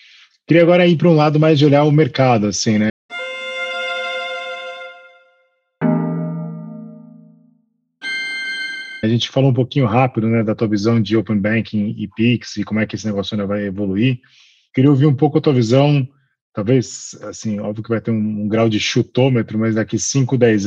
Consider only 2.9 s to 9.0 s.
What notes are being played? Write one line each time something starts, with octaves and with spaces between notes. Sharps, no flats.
C5 F5
E3 A3 B3
G6 C7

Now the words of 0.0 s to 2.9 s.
Queria agora ir para um lado mais de olhar o mercado, assim, né?